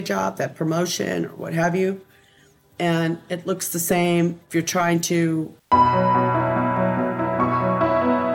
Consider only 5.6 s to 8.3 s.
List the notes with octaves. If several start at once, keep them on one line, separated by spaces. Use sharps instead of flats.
B2 B5
F#3
B2
E4
B2
F#3
B2
E4
B2 C#6
F#3
E4
B3